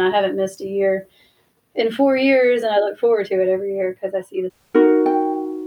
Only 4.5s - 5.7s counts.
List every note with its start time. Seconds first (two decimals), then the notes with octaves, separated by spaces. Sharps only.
4.75 D#4 F#4 A#4
5.06 G5